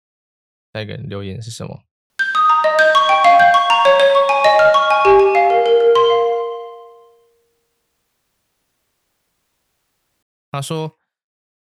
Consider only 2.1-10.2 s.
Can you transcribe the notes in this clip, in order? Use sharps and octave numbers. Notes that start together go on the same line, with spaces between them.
G6
D#6
A#5
D#5
G6
C#6
G5
F5
G6
C#6
A#5
C#5
C#5
C#6
G#5
D#5
F6
C#6
G#5
G4
G#5
F5
A#4
A#4
A#4
C6
F5